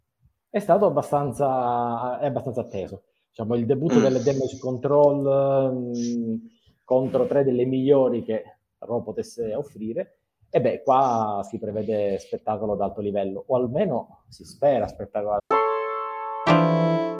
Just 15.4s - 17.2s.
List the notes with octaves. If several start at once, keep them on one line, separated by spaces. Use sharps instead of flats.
A4 C#5 C6
E3 F3 D4 E4 G4